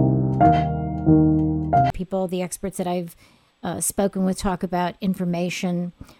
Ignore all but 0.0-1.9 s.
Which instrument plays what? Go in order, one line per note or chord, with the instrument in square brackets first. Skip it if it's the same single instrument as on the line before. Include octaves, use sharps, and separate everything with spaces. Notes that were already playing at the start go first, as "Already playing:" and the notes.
Already playing: [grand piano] C2 C3 D#3
D#2 D#3 F5
D#2 D#3
C3 F5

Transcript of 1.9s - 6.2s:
people, the experts that I've uh, spoken with, talk about information